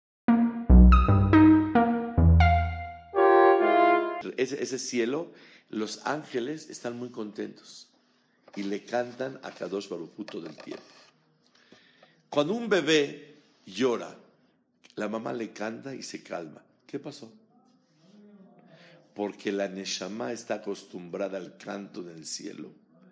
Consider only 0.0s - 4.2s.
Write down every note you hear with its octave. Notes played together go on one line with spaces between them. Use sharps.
A#3
B1
D#6
G2
D#4
A#3
E2
F5
F4 G4 A#4 C#5
G#3 E4 F4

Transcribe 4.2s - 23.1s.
ese cielo, los ángeles están muy contentos y le cantan a Kadosh Baruj todo el tiempo. Cuando un bebé llora, la mamá le canta y se calma. ¿Qué pasó? Porque la Neshama está acostumbrada al canto del cielo.